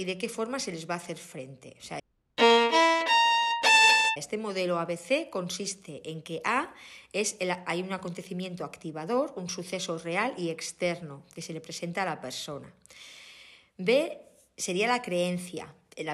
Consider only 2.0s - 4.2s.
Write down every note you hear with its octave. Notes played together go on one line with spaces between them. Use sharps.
A#3
E4
A#5
A5